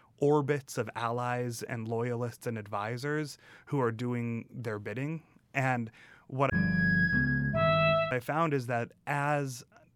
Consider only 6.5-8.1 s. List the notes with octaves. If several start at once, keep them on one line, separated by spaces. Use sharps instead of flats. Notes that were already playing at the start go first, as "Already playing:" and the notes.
G1 F3 G3 G#6
C#2 B3
G#1 G2 E5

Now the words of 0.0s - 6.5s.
orbits of allies and loyalists and advisors who are doing their bidding. And what